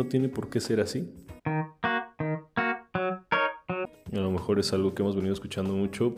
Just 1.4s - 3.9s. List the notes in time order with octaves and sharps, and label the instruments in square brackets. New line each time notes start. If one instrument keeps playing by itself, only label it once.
[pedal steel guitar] D#3
A#3 F#4
D#3
A#3 F#4
F#3
D#4 A#4 C#5
F#3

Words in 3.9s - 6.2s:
A lo mejor es algo que hemos venido escuchando mucho,